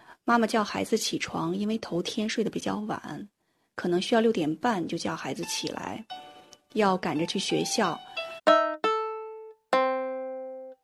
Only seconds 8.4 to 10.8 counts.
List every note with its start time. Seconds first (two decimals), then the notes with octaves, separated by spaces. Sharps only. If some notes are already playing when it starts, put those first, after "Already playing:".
8.47 D#4 E5
8.84 A4
9.73 C4